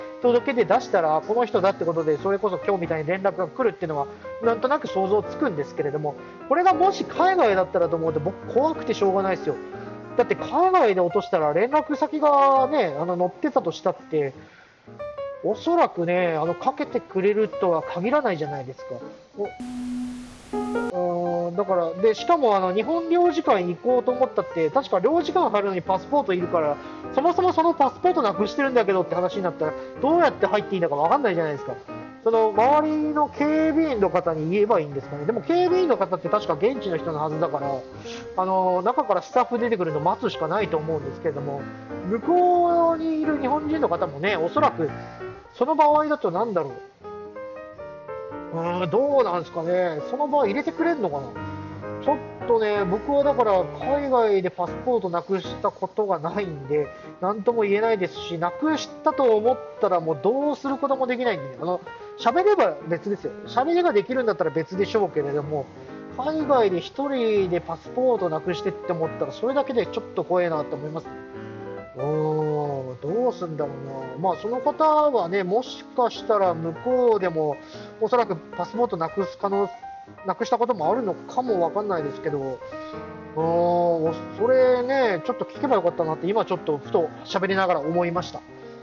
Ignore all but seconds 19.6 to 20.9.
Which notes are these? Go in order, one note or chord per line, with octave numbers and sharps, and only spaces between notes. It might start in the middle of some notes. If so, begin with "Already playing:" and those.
Already playing: B3
B3 G#4
A#4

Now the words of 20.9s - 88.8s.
だからでしかもあの日本領事館に行こうと思ったって、確か領事館入るのにパスポートいるから、そもそもそのパスポートなくしてるんだけどって話になったら、どうやって入っていいんだか分かんないじゃないですか。その周りの警備員の方に言えばいいんですかね、でも警備員の方って確か現地の人のはずだから、あの中からスタッフ出てくるの待つしかないと思うんですけれども、向こうにいる日本人の方もね、おそらくその場合だとなんだろう？うん、どうなんですかね。その場合入れてくれるのかな？ちょっとね、僕はだから海外でパスポートなくしたことがないんで、なんとも言えないですし、なくしたと思ったらもうどうすることもできないんで、あの、喋れば別ですよ。喋りができるんだったら別でしょうけれども、海外で1 人でパスポートなくしてって思ったら、それだけでちょっと怖いなと思います。うーん、どうすんだろうな。まあ、その方はね、もしかしたら向こうでも、おそらくパスポートなくす可能、なくしたこともあるのかもわかんないですけど、うーん、それね、ちょっと聞けばよかったなって、今ちょっとふと喋りながら思いました。